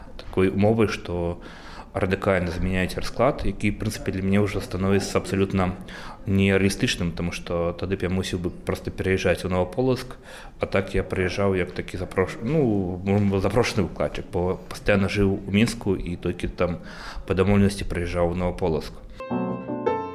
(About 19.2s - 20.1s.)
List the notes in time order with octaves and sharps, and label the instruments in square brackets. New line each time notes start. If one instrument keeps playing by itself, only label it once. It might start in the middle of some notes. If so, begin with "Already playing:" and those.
Already playing: [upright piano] C5
[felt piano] B2 F#3 A3 C4
C2
B2 A3 D4 F#4
[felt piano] F#2 [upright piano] A4